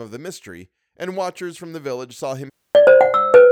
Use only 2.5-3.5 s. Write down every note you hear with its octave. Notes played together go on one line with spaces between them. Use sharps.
D5
C5
F#5
E6
B4